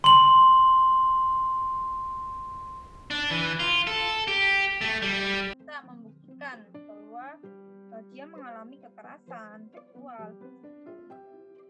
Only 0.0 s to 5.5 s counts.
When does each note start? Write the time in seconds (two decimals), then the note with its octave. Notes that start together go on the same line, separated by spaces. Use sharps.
0.04 C6 F#7
3.11 D4
3.31 E3
3.60 F4
3.87 A4
4.28 G4
4.81 A3
5.02 G3